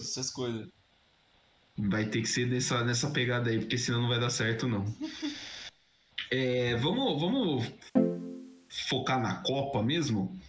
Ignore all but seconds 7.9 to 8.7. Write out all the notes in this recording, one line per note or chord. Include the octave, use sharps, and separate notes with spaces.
F3 A3 C4